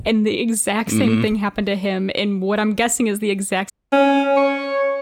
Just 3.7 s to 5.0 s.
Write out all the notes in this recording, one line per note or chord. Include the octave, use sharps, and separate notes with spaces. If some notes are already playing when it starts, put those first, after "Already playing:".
C#4
C#5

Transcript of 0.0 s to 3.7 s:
and the exact same thing happened to him in what I'm guessing is the exact